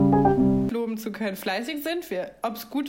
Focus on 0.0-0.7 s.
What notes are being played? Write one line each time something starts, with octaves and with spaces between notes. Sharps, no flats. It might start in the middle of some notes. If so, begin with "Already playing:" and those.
Already playing: C#3 G3
G#4 G#5
G4 G5
C3 G3